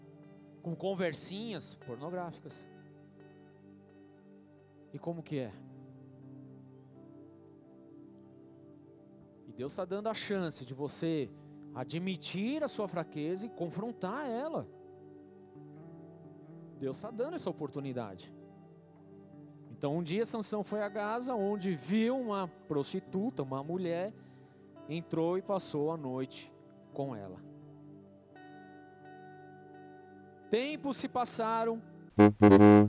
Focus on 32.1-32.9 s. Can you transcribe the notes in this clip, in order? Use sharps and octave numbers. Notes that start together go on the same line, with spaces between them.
G#2
G#2
G2
G#2